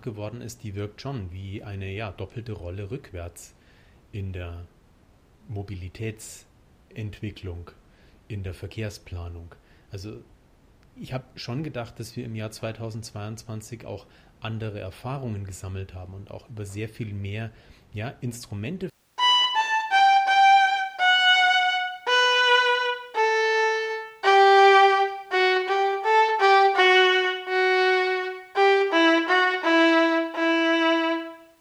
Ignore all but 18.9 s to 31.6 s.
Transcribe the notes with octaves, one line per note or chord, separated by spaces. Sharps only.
B5
A5
G5
G5
F#5
B4
A4
G4
F#4
G4
A4
G4
F#4
F#4
G4
E4
F#4
E4
E4